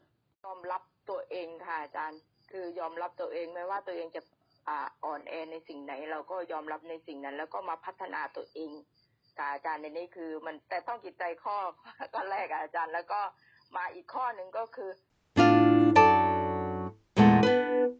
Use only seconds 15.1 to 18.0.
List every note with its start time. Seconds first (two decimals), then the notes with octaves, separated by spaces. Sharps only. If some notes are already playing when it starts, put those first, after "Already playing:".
15.36 A2 D4 F4 F5
15.95 F#2 F#3 A4 D5 A5
17.16 E2 A#2 G#3 A3 A4 F#5
17.43 B3 D4 B4